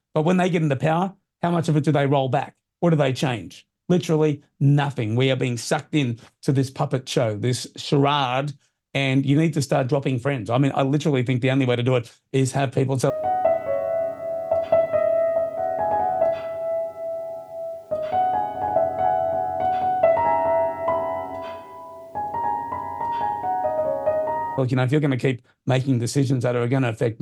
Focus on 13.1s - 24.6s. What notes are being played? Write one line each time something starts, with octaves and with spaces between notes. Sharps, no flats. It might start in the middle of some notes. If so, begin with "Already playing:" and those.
Already playing: D#5
F#5
E5
C#5
E5
E5
D#5
E5
F#5
G#5
G#5
F#5
E5
D#5
F#5
G#5
F#5
G#5
F#5
E5
F#5
G#5
F#5
F#5
F#5
E5
A#5
G#5
A#5
B5
G#5
A#5
G#5
B5
A#5
G#5
F#5
D#5
D#5
C#5
D#5
A#5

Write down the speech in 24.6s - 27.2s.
look, you know, if you're going to keep making decisions that are going to affect